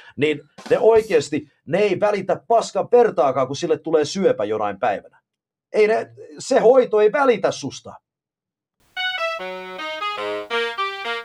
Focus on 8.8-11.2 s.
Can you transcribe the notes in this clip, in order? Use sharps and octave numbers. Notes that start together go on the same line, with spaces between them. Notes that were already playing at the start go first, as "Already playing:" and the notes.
F#5
E5
F#3
D#4
G#4
G#2
A#3
G4
A#3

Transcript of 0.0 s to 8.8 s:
niin ne oikeasti, ne ei välitä paskan vertaakaan, kun sille tulee syöpä jonain päivänä. Ei ne, se hoito ei välitä susta.